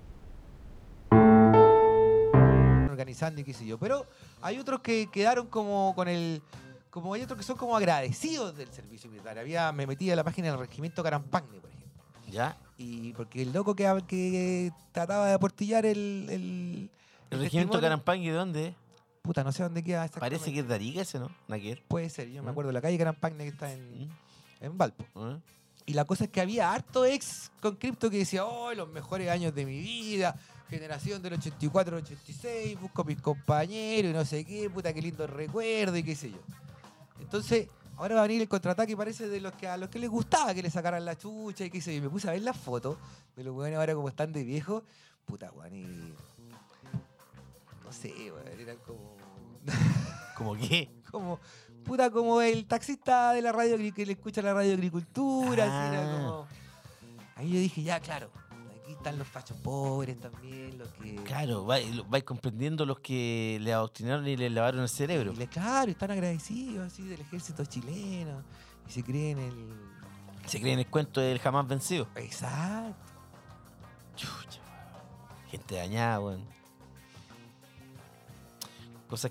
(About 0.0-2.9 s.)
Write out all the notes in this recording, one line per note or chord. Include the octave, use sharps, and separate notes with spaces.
A2
A4
C2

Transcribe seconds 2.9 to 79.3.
organizando y qué sé yo. Pero hay otros que quedaron como con el. Como hay otros que son como agradecidos del servicio militar. Había, me metí a la página del regimiento Carampagne, por ejemplo. ¿Ya? Y porque el loco que, que trataba de aportillar el. El, ¿El regimiento testimonio- Carampangui de dónde? Puta, no sé dónde queda exactamente. Parece que es de Arica ese, ¿no? Naquer. Puede ser, yo me ¿Mm? acuerdo de la calle Carampagne que está en, en Valpo. ¿Eh? Y la cosa es que había harto ex con cripto que decía, oh, los mejores años de mi vida, generación del 84 al 86, busco a mis compañeros y no sé qué, puta, qué lindo recuerdo y qué sé yo. Entonces, ahora va a venir el contraataque, parece, de los que a los que les gustaba que le sacaran la chucha y qué sé yo. Y me puse a ver las fotos de los weones ahora como están de viejos. Puta, weón, y... No sé, weón, eran como. ¿Como qué? Como, puta, como el taxista de la radio que le escucha la radio agricultura. Así, era ah. como... Ahí yo dije, ya, claro, aquí están los fachos pobres también, los que. Claro, vais, vais comprendiendo los que le adoctrinaron y le lavaron el cerebro. Y claro, están agradecidos así del ejército chileno y se creen el. Se creen el cuento del jamás vencido. Exacto. Chucha, gente dañada, weón. Cosas